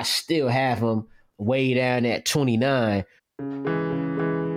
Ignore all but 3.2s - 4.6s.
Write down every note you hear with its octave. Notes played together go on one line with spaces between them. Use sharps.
C#3
E3 G#3
C#3
E3 G#3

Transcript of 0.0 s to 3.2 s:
still have him way down at 29,